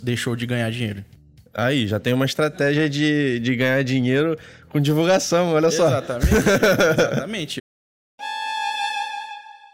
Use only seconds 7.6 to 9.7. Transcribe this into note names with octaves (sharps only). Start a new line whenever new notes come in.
G#5 A5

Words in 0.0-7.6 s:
deixou de ganhar dinheiro. Aí, já tem uma estratégia de, de ganhar dinheiro com divulgação, olha só. Exatamente. exatamente.